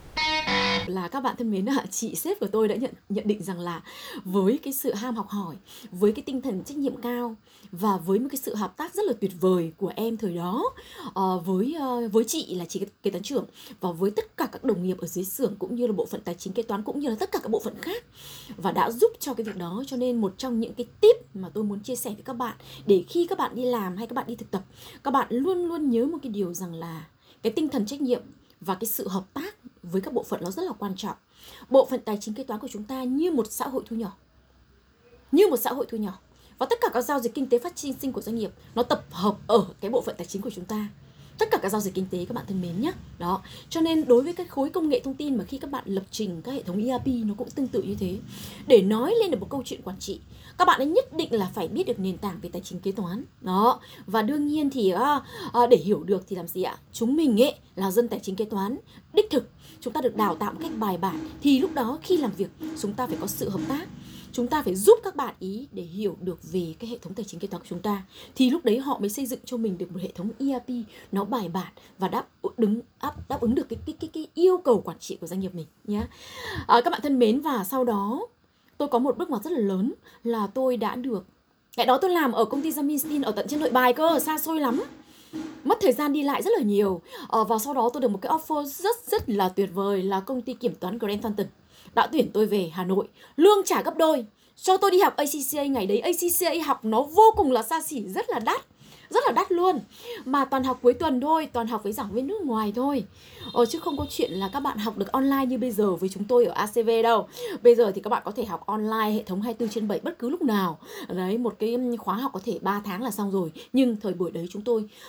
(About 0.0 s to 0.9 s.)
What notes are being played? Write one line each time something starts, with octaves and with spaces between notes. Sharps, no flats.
D#4
G2 B3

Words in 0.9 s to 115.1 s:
là các bạn thân mến ạ chị sếp của tôi đã nhận nhận định rằng là với cái sự ham học hỏi với cái tinh thần trách nhiệm cao và với một cái sự hợp tác rất là tuyệt vời của em thời đó uh, với uh, với chị là chị kế toán trưởng và với tất cả các đồng nghiệp ở dưới xưởng cũng như là bộ phận tài chính kế toán cũng như là tất cả các bộ phận khác và đã giúp cho cái việc đó. Cho nên một trong những cái tip mà tôi muốn chia sẻ với các bạn, để khi các bạn đi làm hay các bạn đi thực tập, các bạn luôn luôn nhớ một cái điều rằng là cái tinh thần trách nhiệm và cái sự hợp tác với các bộ phận nó rất là quan trọng. Bộ phận tài chính kế toán của chúng ta như một xã hội thu nhỏ. Như một xã hội thu nhỏ. Và tất cả các giao dịch kinh tế phát sinh của doanh nghiệp nó tập hợp ở cái bộ phận tài chính của chúng ta tất cả các giao dịch kinh tế các bạn thân mến nhé đó cho nên đối với cái khối công nghệ thông tin mà khi các bạn lập trình các hệ thống ERP nó cũng tương tự như thế. Để nói lên được một câu chuyện quản trị các bạn ấy nhất định là phải biết được nền tảng về tài chính kế toán. Đó và đương nhiên thì à, à, để hiểu được thì làm gì ạ? Chúng mình ấy là dân tài chính kế toán. Đích thực chúng ta được đào tạo một cách bài bản thì lúc đó khi làm việc chúng ta phải có sự hợp tác chúng ta phải giúp các bạn ý để hiểu được về cái hệ thống tài chính kế toán của chúng ta. Thì lúc đấy họ mới xây dựng cho mình được một hệ thống ERP nó bài bản và đáp ứng đáp, đáp ứng được cái cái cái cái yêu cầu quản trị của doanh nghiệp mình nhé à, các bạn thân mến và sau đó tôi có một bước ngoặt rất là lớn là tôi đã được Ngày đó tôi làm ở công ty Zamin ở tận trên nội bài cơ, xa xôi lắm. Mất thời gian đi lại rất là nhiều. Ờ, và sau đó tôi được một cái offer rất rất là tuyệt vời là công ty kiểm toán Grant Thornton đã tuyển tôi về Hà Nội. Lương trả gấp đôi. Cho tôi đi học ACCA ngày đấy ACCA học nó vô cùng là xa xỉ rất là đắt. Rất là đắt luôn. Mà toàn học cuối tuần thôi toàn học với giảng viên nước ngoài thôi. Ờ, chứ không có chuyện là các bạn học được online như bây giờ với chúng tôi ở ACV đâu. Bây giờ thì các bạn có thể học online hệ thống 24 trên 7 bất cứ lúc nào. Đấy một cái khóa học có thể 3 tháng là xong rồi. Nhưng thời buổi đấy chúng tôi